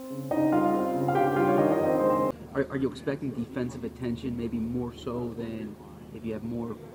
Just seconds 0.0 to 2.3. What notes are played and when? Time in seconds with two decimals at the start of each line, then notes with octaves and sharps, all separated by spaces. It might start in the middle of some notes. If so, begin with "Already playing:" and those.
Already playing: C4
0.10 C#3
0.31 C#3 D#4 D#5
0.52 G3 F4 F5
0.73 C4
0.94 C#3
1.08 F5
1.15 C#3 G4 G5
1.36 G3 F4 F5
1.48 C#5
1.57 D#3 D#4 D#5
1.71 D#4 D#5
1.78 F2
1.85 C4 C5
1.99 G#3 C4 C5
2.10 C4 C5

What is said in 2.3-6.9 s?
are, are you expecting defensive attention maybe more so than if you have more